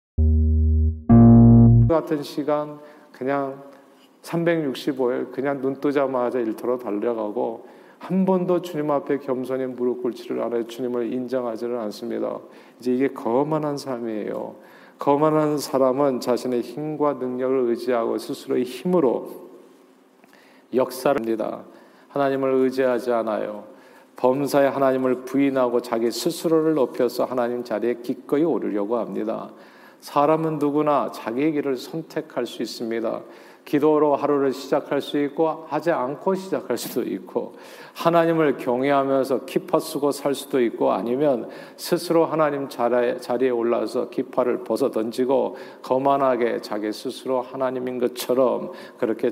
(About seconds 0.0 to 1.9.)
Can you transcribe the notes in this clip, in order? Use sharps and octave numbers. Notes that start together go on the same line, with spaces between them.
D#2
G#1 A#2 A#3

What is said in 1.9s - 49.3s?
같은 시간, 그냥 365일 그냥 눈 뜨자마자 일터로 달려가고 한 번도 주님 앞에 겸손히 무릎 꿇지를 않아요. 주님을 인정하지를 않습니다. 이제 이게 거만한 삶이에요. 거만한 사람은 자신의 힘과 능력을 의지하고 스스로의 힘으로 역사를 합니다. 하나님을 의지하지 않아요. 범사에 하나님을 부인하고 자기 스스로를 높여서 하나님 자리에 기꺼이 오르려고 합니다. 사람은 누구나 자기의 길을 선택할 수 있습니다. 기도로 하루를 시작할 수 있고 하지 않고 시작할 수도 있고 하나님을 경외하면서 키파 쓰고 살 수도 있고 아니면 스스로 하나님 자리에 올라서 키파를 벗어 던지고 거만하게 자기 스스로 하나님인 것처럼 그렇게